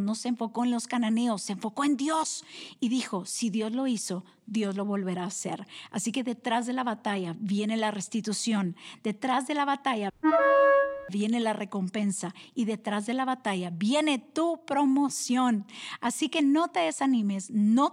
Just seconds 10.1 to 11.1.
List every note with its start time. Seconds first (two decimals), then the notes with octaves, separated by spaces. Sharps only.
10.24 D#4
10.32 E5
10.39 C#5